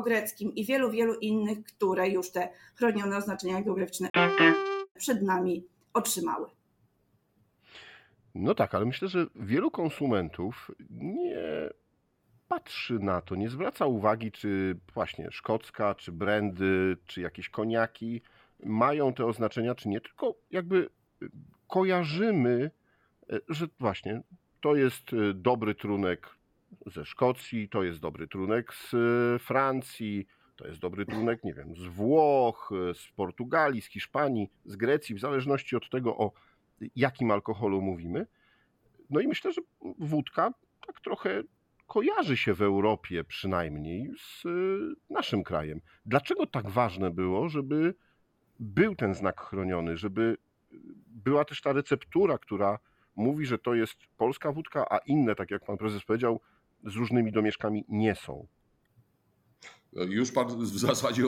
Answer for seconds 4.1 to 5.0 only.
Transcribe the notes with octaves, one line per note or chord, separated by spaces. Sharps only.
F3 G4
E3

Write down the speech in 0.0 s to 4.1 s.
greckim i wielu, wielu innych, które już te chronione oznaczenia geograficzne